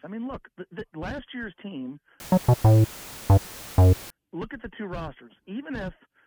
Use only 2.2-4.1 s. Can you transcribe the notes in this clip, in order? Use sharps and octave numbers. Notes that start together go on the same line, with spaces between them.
F#3
B2
A2
G2
F#2